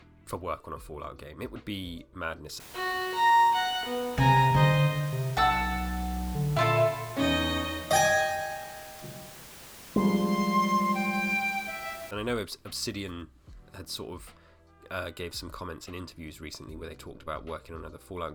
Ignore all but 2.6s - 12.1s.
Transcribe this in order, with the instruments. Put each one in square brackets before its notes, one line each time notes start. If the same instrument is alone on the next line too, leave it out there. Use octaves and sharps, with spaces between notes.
[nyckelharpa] F#4
A#5
F#5
B3
[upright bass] C3 [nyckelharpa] G#5 A#5
[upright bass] D3 [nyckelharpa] C5 D#5
[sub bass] C3
[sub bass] B1 [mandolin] F#5 A5 E6
[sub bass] D3
[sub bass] A#2 [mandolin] E4 F4 A4
[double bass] E2 [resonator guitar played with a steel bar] C#4 [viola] D#4 D#5
[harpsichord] D#5 G5 G#5
[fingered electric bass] F3 G3 G#3 [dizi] C6
[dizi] G5
E5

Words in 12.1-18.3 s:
And I know Obsidian had sort of uh, gave some comments in interviews recently where they talked about working on another Fallout